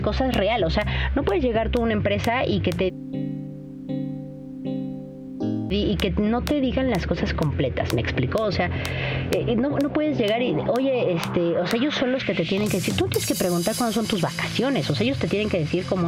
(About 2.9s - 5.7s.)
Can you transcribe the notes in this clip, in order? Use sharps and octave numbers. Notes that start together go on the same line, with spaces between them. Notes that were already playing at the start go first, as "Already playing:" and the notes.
Already playing: D3 G3 C4
D3 G3 C4
D3 G3 C4
D3 G3 C4
A2 A3 C4 D#4 G4